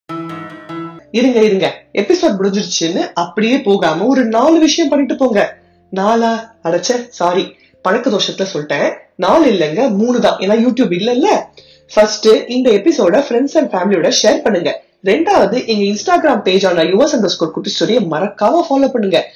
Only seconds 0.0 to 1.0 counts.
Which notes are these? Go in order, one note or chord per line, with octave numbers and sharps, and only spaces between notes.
E3
G#2
G#2
E3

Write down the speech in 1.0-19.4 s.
இருங்க இருங்க. எபிசோட் முடிஞ்சிருச்சுன்னு அப்படியே போகாம ஒரு நாலு விஷயம் பண்ணிட்டு போங்க. நாலா அடைச்ச சாரி பழக்க தோஷத்துல சொல்லிட்டேன். நாலு இல்லைங்க மூணு தான். ஏன்னா யூடியூப் இல்லைல்ல. ஃபர்ஸ்ட் இந்த எபிசோட ஃப்ரெண்ட்ஸ் அண்ட் ஃபேமிலியோட ஷேர் பண்ணுங்க. ரெண்டாவது எங்க இன்ஸ்டாகிராம் பேஜான யுவஸ் அண்டர் ஸ்கோர் குட்டி ஸ்டோரியை மறக்காம ஃபாலோ பண்ணுங்க.